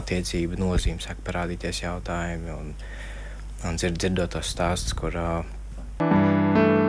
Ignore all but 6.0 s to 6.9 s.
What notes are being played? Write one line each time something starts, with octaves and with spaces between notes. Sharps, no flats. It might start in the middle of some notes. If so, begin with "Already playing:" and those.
Already playing: E3 D4
G2
A3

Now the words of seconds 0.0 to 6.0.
attiecību nozīmi sāk parādīties jautājumi. Un, un dzird, dzirdot tos stāstus, kur,